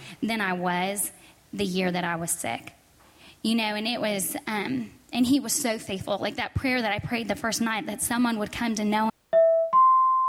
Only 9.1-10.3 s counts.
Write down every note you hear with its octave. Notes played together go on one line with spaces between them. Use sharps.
E5
C6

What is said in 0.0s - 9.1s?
than I was the year that I was sick. You know, and it was, um, and he was so faithful. Like that prayer that I prayed the first night that someone would come to know